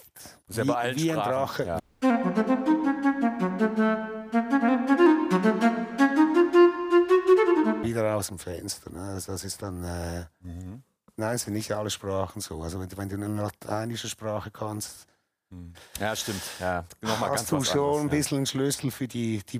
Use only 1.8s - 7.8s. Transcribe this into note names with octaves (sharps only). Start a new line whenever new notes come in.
C4
A#3
F#3
A3
C4
D#4
C#4
C#4
A#3
F#3
A3
A3
A#3
C#4
A#3
C4
C#4
F4
D#4
F#3
A3
A#3
C#4
D#4
F4
F4
F4
F#4
F#4
A4
F4
D#4
A3